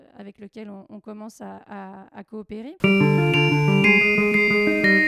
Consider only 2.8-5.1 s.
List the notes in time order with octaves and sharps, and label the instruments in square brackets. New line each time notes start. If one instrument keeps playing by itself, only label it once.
[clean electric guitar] G3 [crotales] D7 F7
[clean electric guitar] D3
F4
[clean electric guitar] D3 [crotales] D7 F7
[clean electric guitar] D3
G3
[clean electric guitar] G#3 [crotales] C7 D#7
[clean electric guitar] G#3
G#3
[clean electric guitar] G#3 [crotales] C7
[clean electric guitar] G#3
D#4
[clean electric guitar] G3 [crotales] A#6